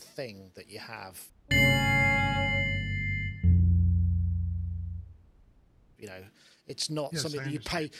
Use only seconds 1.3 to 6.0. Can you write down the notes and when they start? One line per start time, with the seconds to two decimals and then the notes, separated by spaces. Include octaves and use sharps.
1.51 G1 F#2 C3 A3 C#4 A6 C7 F#7
3.43 B1 F2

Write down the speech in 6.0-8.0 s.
You know, it's not yes, something that you pay.